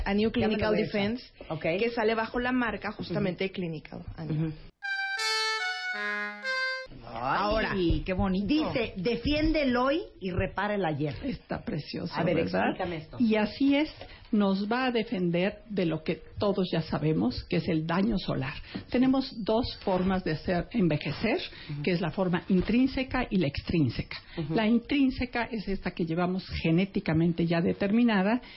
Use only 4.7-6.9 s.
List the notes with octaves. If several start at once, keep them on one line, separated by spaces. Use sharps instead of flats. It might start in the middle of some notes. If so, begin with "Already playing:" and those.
G5
A4
F#5
G#3
C5